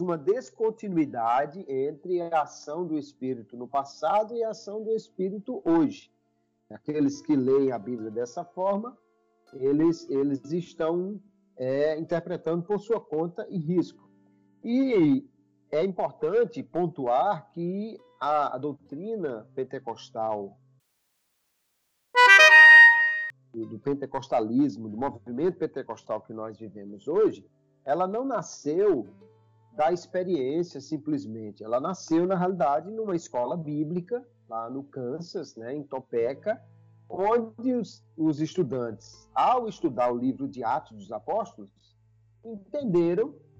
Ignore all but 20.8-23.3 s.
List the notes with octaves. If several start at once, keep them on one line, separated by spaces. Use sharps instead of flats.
B4
G4
D#5
A#5